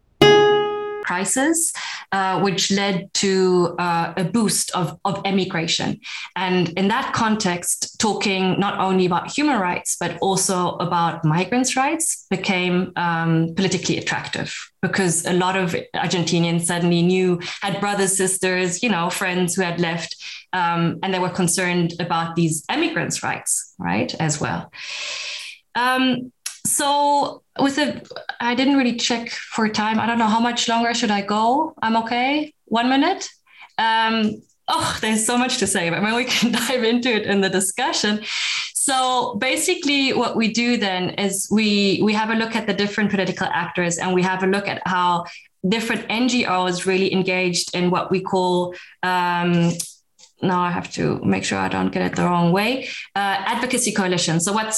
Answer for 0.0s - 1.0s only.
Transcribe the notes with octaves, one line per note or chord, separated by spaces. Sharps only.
G#4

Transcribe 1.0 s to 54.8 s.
crisis, uh, which led to uh, a boost of, of emigration. And in that context, talking not only about human rights, but also about migrants' rights became um, politically attractive because a lot of Argentinians suddenly knew, had brothers, sisters, you know, friends who had left, um, and they were concerned about these immigrants' rights, right, as well. Um, so with the i didn't really check for time. I don't know how much longer should i go? I'm okay? One minute? Um, oh there's so much to say but maybe we can dive into it in the discussion. So basically what we do then is we we have a look at the different political actors and we have a look at how different ngos really engaged in what we call um, now I have to make sure I don't get it the wrong way. Uh, advocacy coalition. So what's